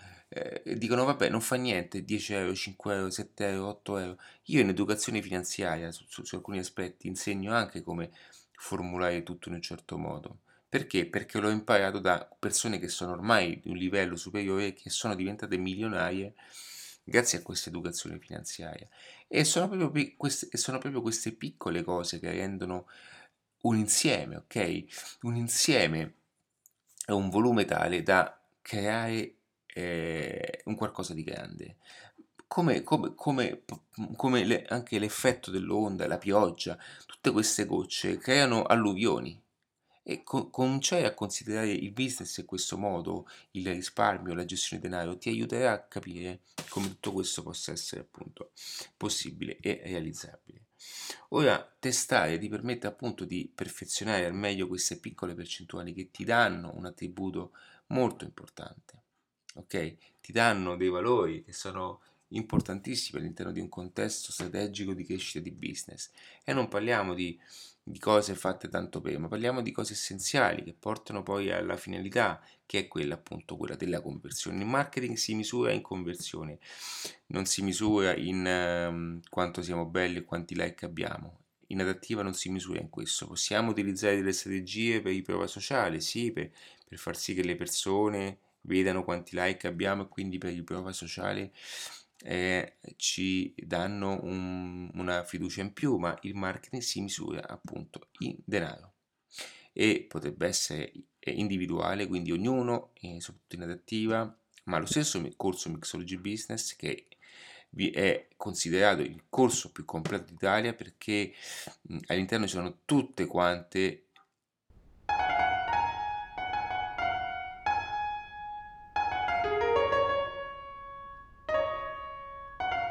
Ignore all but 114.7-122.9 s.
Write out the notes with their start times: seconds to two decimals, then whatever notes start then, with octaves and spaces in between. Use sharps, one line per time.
115.09 G#5
115.19 F#5
115.29 F5
115.39 F#5
115.68 A#5
115.73 G#5
116.38 F#5
116.53 G#5
116.70 F#5
116.98 F5
117.02 F#5
117.66 G#5
118.96 G#5
119.12 F#5
119.28 F5
119.44 G#4
119.61 A#4
119.76 C#5
119.92 C#5
120.09 C#5
121.49 D#5
121.54 C#5
122.60 F#5
122.72 F5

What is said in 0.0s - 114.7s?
Eh, dicono vabbè non fa niente 10 euro, 5 euro, 7 euro, 8 euro io in educazione finanziaria su, su, su alcuni aspetti insegno anche come formulare tutto in un certo modo perché? Perché l'ho imparato da persone che sono ormai di un livello superiore che sono diventate milionarie grazie a questa educazione finanziaria. E sono proprio, queste, sono proprio queste piccole cose che rendono un insieme, ok? Un insieme è un volume tale da creare eh, un qualcosa di grande. Come, come, come, come le, anche l'effetto dell'onda, la pioggia, tutte queste gocce creano alluvioni e co- cominciare a considerare il business in questo modo, il risparmio, la gestione del denaro, ti aiuterà a capire come tutto questo possa essere appunto possibile e realizzabile. Ora, testare ti permette appunto di perfezionare al meglio queste piccole percentuali che ti danno un attributo molto importante, ok? Ti danno dei valori che sono importantissimi all'interno di un contesto strategico di crescita di business. E non parliamo di, di cose fatte tanto per, ma parliamo di cose essenziali che portano poi alla finalità, che è quella appunto quella della conversione. Il marketing si misura in conversione, non si misura in uh, quanto siamo belli e quanti like abbiamo in adattiva non si misura in questo. Possiamo utilizzare delle strategie per i prova sociale, sì, per, per far sì che le persone vedano quanti like abbiamo e quindi per il prova sociale eh, ci danno un, una fiducia in più, ma il marketing si misura appunto in denaro e potrebbe essere individuale, quindi ognuno, eh, soprattutto in adattiva, ma lo stesso corso Mixology Business che è considerato il corso più completo d'Italia perché all'interno ci sono tutte quante